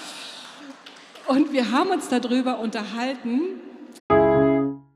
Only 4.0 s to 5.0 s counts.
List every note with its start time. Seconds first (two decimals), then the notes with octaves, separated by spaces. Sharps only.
4.10 C#2 E4 G#4
4.34 C#3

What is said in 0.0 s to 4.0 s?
Und wir haben uns darüber unterhalten